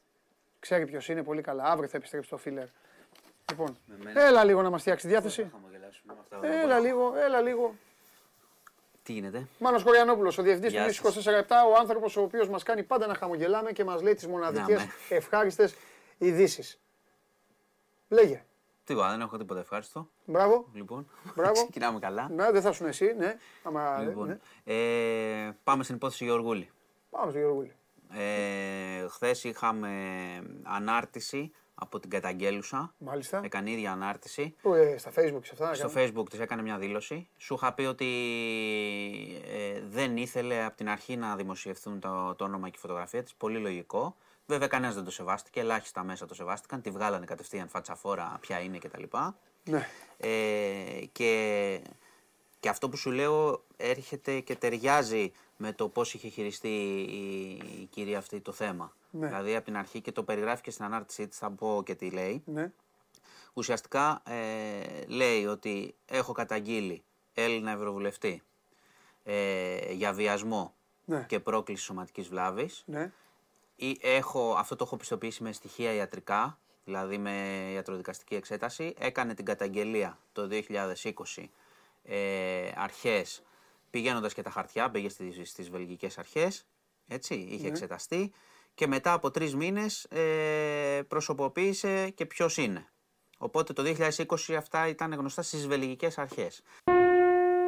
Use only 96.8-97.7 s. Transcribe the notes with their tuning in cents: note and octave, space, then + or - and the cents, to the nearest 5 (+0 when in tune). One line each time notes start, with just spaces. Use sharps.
F4 +40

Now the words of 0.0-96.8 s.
Ξέρει ποιος είναι πολύ καλά. Αύριο θα επιστρέψει το φίλερ. Λοιπόν, μένα. έλα λίγο να μας φτιάξει διάθεση. Θα χαμογελάσουμε με αυτά. Έλα λίγο, έλα λίγο. Τι γίνεται; Μάνος Κοριανόπουλος, ο διευθυντής του Γεια Νήσου σας. 24 ο άνθρωπος ο οποίος μας κάνει πάντα να χαμογελάμε και μας λέει τις μοναδικές Ναι, ευχάριστες ειδήσεις. Λέγε. Τίποτα, δεν έχω τίποτα ευχάριστο. Μπράβο. Λοιπόν, Μπράβο. ξεκινάμε καλά. Ναι, δεν θα σου εσύ, ναι. Άμα, Λοιπόν, ναι. ε, πάμε στην υπόθεση Γεωργούλη. Πάμε στο Γιώργο Γουλή. Ε, Χθες είχαμε ανάρτηση από την καταγγέλουσα. Μάλιστα. Έκανε η ίδια ανάρτηση. Πού, ε, στα facebook και σε αυτά. Στο έκανε. facebook της έκανε μια δήλωση. Σου είχα πει ότι ε, δεν ήθελε από την αρχή να δημοσιευθούν το, το όνομα και η φωτογραφία της. Πολύ λογικό. Βέβαια κανένας δεν το σεβάστηκε, ελάχιστα μέσα το σεβάστηκαν. Τη βγάλανε κατευθείαν φατσαφόρα ποια είναι κτλ. Ναι. Ε, και, και αυτό που σου λέω έρχεται και ταιριάζει με το πώς είχε χειριστεί η, η κυρία αυτή το θέμα. Ναι. Δηλαδή από την αρχή και το περιγράφει και στην ανάρτησή της, θα πω και τι λέει. Ναι. Ουσιαστικά ε, λέει ότι έχω καταγγείλει Έλληνα Ευρωβουλευτή ε, για βιασμό Ναι. και πρόκληση σωματικής βλάβης. Ναι. Ή έχω, αυτό το έχω πιστοποιήσει με στοιχεία ιατρικά, δηλαδή με ιατροδικαστική εξέταση. Έκανε την καταγγελία το 2020 ε, αρχές, πηγαίνοντας και τα χαρτιά, πήγε στις, στις βελγικές αρχές, έτσι, είχε εξεταστεί και μετά από τρεις μήνες ε, προσωποποίησε και ποιος είναι. Οπότε το 2020 αυτά ήταν γνωστά στις βελγικές αρχές.